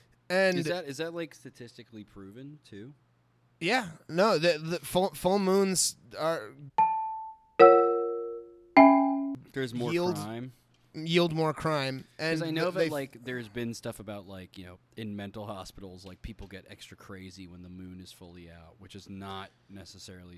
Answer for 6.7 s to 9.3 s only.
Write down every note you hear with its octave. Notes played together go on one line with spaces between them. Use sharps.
A5
F4 A#4 C#5 F#5 E6
C#4 E5 G5 G#5